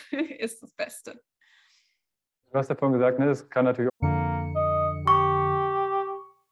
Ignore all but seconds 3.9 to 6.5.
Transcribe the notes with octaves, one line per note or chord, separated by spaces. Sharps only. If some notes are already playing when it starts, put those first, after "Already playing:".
F2 D3 A#3 C#7
D#5
G4 C#6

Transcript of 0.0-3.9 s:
ist das Beste. Du hast davon gesagt, ne, das kann natürlich